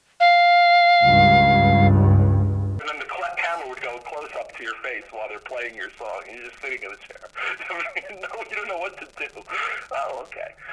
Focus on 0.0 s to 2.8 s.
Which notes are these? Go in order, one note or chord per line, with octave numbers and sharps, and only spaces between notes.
F5
C#2 G2